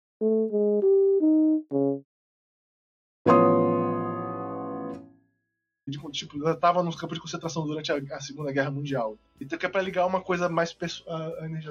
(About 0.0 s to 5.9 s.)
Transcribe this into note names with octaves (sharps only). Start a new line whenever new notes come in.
A3
G#3
G4
D#4
C#3
A1 F3 B3 C#5 C6 D#6